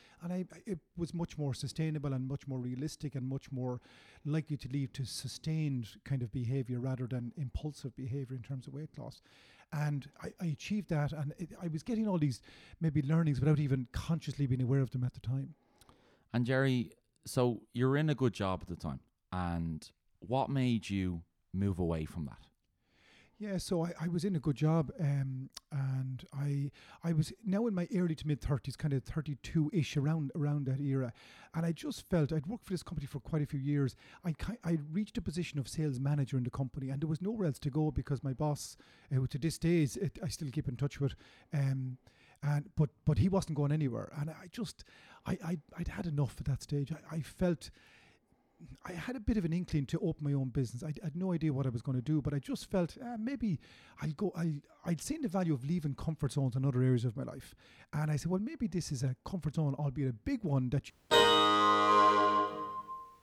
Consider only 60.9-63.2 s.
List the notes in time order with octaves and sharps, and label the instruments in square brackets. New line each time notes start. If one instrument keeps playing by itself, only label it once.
[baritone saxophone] G#2 [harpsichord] D#4 D#5 [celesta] A#4 F#7 [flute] C6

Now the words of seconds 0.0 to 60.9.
And I, it was much more sustainable and much more realistic and much more likely to lead to sustained kind of behavior rather than impulsive behavior in terms of weight loss. And I, I achieved that, and it, I was getting all these maybe learnings without even consciously being aware of them at the time. And Gerry, so you're in a good job at the time, and what made you move away from that? Yeah, so I, I was in a good job, um, and I I was now in my early to mid thirties, kind of thirty two ish around around that era, and I just felt I'd worked for this company for quite a few years. I I reached a position of sales manager in the company, and there was nowhere else to go because my boss, uh, to this day, is, it, I still keep in touch with. Um, and but but he wasn't going anywhere, and I just I I I'd had enough at that stage. I, I felt I had a bit of an inkling to open my own business. I, had no idea what I was going to do, but I just felt uh, maybe I'll go. I I'd seen the value of leaving comfort zones in other areas of my life, and I said, well, maybe this is a comfort zone, albeit a big one that